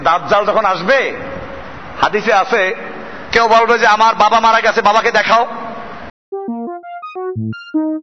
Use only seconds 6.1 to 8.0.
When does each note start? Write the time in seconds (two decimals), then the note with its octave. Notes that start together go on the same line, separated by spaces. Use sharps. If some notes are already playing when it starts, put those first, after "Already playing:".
6.32 G4
6.48 A#3
6.67 F4
6.83 F5
7.02 D#6
7.15 F#4
7.36 A2
7.53 F6
7.74 D#4